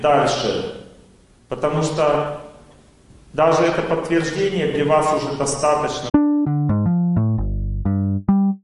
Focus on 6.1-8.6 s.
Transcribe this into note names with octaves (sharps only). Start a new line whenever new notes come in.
D4
D3
G#2
F3
A2
G1
G2
G3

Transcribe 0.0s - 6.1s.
дальше. Потому что даже это подтверждение для вас уже достаточно.